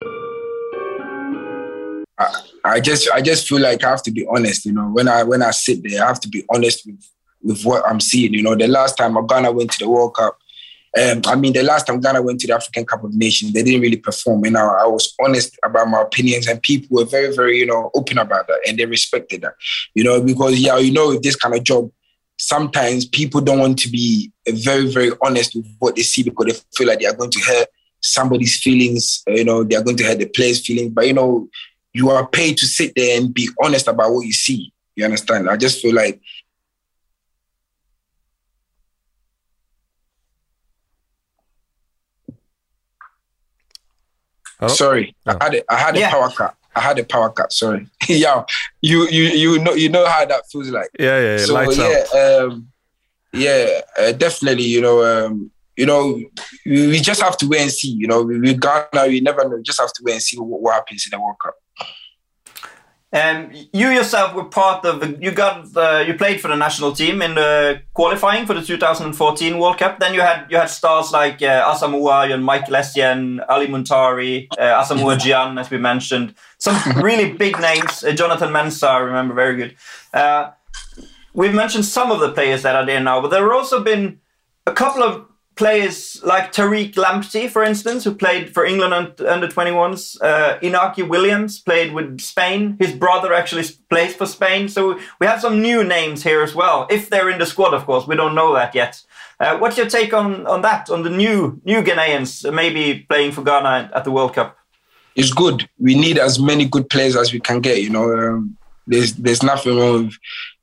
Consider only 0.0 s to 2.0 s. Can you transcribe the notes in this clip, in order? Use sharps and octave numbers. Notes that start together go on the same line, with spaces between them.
A#4 D6
F#4 G4 C5 D5
C#4 F6 G6
D#4 G#4 B4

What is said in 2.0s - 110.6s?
I, I just I just feel like I have to be honest. You know, when I when I sit there, I have to be honest with with what I'm seeing. You know, the last time Ghana went to the World Cup, um, I mean, the last time Ghana went to the African Cup of Nations, they didn't really perform. And I, I, was honest about my opinions, and people were very, very, you know, open about that, and they respected that, you know, because yeah, you know, this kind of job, sometimes people don't want to be very, very honest with what they see because they feel like they are going to hurt somebody's feelings, you know, they are going to hurt the player's feelings. But you know, you are paid to sit there and be honest about what you see. You understand? I just feel like Oh. Sorry, oh. I had a, I had yeah. a power cut. I had a power cut. Sorry, yeah. You you you know you know how that feels like. Yeah, yeah. So yeah, um, yeah, uh, definitely. You know, um, you know, we, we, just have to wait and see. You know, we, we Ghana, we never know. We just have to wait and see what, what happens in the World Cup. And you yourself were part of the, you got you played for the national team in the qualifying for the 2014 World Cup. Then you had you had stars like uh, Asamoah, and Michael Essien, Ali Muntari, uh, Asamoah Gyan, as we mentioned. Some really big names. Uh, Jonathan Mensah, I remember very good. Uh, we've mentioned some of the players that are there now, but there have also been a couple of players like Tariq Lamptey, for instance, who played for England under 21s. Uh, Inaki Williams played with Spain. His brother actually plays for Spain. So we have some new names here as well. If they're in the squad, of course, we don't know that yet. Uh, what's your take on, on that, on the new new Ghanaians maybe playing for Ghana at the World Cup? It's good. We need as many good players as we can get. You know, um, there's there's nothing wrong with